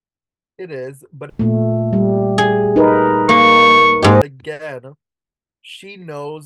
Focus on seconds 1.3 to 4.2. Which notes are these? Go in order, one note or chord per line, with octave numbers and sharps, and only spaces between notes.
A#2 A3
G3
G#4
D#4 A#4 B4
A#3 C#6
G#2 A#3 G4 D#5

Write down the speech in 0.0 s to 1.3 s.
It is, but